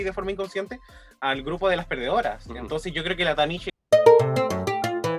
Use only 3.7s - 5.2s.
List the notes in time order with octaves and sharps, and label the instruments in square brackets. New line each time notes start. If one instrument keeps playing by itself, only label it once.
[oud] D#5
A#4
C3
C4
F#2
G4
F4
E3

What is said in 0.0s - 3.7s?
de forma inconsciente, al grupo de las perdedoras. Entonces yo creo que la Tamisha